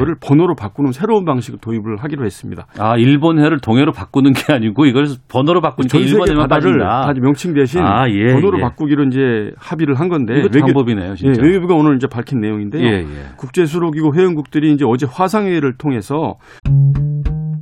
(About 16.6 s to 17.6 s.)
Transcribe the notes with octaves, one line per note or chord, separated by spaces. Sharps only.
C#3
D3
D#3